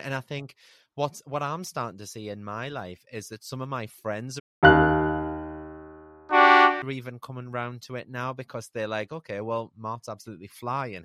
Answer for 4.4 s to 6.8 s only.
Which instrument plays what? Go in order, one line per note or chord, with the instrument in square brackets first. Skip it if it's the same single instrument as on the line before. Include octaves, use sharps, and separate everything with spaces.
[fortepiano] D#2 F5 F#6
[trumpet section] D4 F#4 G4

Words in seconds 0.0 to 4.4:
And I think what's what I'm starting to see in my life is that some of my friends